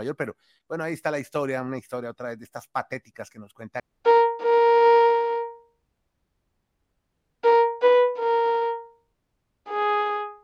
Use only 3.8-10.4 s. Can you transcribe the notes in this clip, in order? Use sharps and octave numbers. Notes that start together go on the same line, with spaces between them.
A#4
A#4
A#4
B4
A#4
G#4